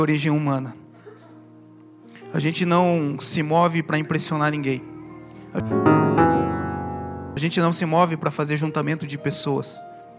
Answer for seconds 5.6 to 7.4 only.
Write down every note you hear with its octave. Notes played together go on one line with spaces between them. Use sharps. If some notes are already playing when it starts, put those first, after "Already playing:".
Already playing: A2
F3 G#3 C#4 F#4
A2 D#3
F3 G#3 C#4 F#4
F2 E3
C#3 F#3 A#3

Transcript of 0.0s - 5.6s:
origem humana. A gente não se move para impressionar ninguém. A